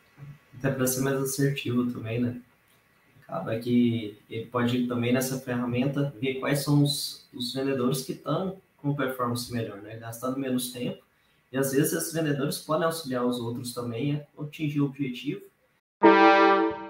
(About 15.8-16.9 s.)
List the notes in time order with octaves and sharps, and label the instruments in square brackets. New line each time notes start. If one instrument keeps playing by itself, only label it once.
[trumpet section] G3 [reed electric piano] E4 A4 A#5